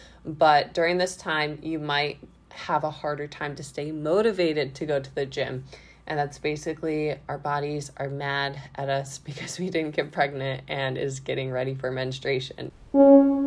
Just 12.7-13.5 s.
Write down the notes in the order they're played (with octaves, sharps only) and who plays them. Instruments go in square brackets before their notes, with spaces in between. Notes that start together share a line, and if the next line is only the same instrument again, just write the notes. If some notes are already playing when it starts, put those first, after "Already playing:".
[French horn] C#4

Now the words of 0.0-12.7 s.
But during this time, you might have a harder time to stay motivated to go to the gym. And that's basically our bodies are mad at us because we didn't get pregnant and is getting ready for menstruation.